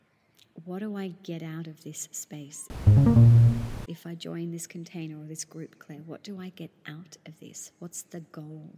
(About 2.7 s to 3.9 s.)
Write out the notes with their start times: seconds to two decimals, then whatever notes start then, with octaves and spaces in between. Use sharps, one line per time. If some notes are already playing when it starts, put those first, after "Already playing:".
2.87 G#2
2.97 C#3
3.06 A#3
3.16 A#2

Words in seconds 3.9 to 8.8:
If I join this container or this group, Claire, what do I get out of this? What's the goal?